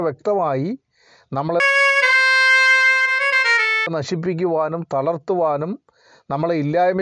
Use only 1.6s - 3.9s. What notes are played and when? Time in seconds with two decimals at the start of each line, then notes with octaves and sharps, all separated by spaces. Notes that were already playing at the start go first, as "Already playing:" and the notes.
Already playing: C#5
2.02 C5
3.07 C5
3.19 C#5
3.32 C5
3.44 A#4
3.58 A4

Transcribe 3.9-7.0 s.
നശിപ്പിക്കുവാനും തളർത്തുവാനും നമ്മളെ ഇല്ലായ്മ